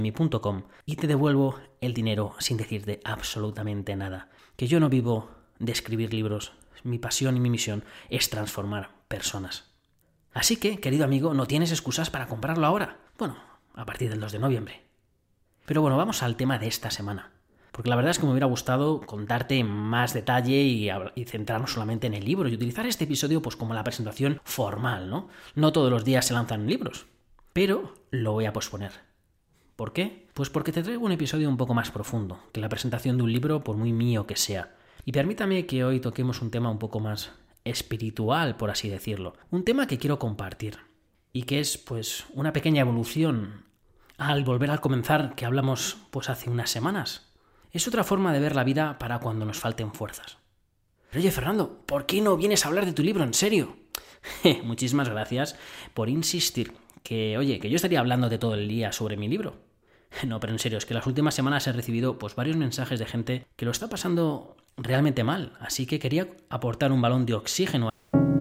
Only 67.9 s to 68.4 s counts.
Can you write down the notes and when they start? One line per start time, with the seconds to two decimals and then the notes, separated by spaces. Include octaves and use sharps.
68.13 F2 C3 D#3 C#4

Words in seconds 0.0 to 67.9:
y te devuelvo el dinero sin decirte absolutamente nada. Que yo no vivo de escribir libros, mi pasión y mi misión es transformar personas. Así que, querido amigo, no tienes excusas para comprarlo ahora. Bueno, a partir del 2 de noviembre. Pero bueno, vamos al tema de esta semana. Porque la verdad es que me hubiera gustado contarte más detalle y, centrarnos solamente en el libro y utilizar este episodio pues como la presentación formal, ¿no? No todos los días se lanzan libros, pero lo voy a posponer. ¿Por qué? Pues porque te traigo un episodio un poco más profundo que la presentación de un libro, por muy mío que sea. Y permítame que hoy toquemos un tema un poco más espiritual, por así decirlo. Un tema que quiero compartir y que es pues una pequeña evolución al volver al comenzar que hablamos pues hace unas semanas. Es otra forma de ver la vida para cuando nos falten fuerzas. Oye, Fernando, ¿por qué no vienes a hablar de tu libro en serio? Muchísimas gracias por insistir. Que, oye, que yo estaría hablando de todo el día sobre mi libro. No, pero en serio, es que las últimas semanas he recibido pues varios mensajes de gente que lo está pasando realmente mal, así que quería aportar un balón de oxígeno